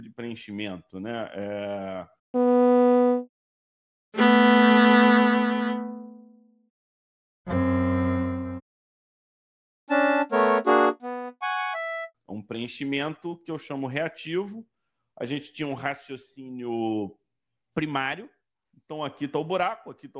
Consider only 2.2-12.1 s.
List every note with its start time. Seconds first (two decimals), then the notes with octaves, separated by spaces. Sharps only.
2.36 B3
4.15 A3 B3
7.47 F#2 C4
9.90 C#4 D4 A5
10.32 A3 B3 A#4 C#5
10.67 A#3 D4 F#4 G#4
11.02 B3
11.42 F#5 G#5 C#6
11.74 E5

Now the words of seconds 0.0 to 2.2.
de preenchimento, né? É